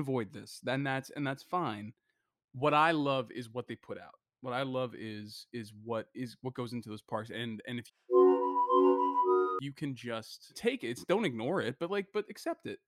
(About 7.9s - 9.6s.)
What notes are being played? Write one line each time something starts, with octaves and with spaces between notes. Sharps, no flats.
C#4 F#4 B4 C6
A#5
B5
B5
C#4 F#4 B4 C6
A#5
B5
B5
D4 F#4 A#4 D#6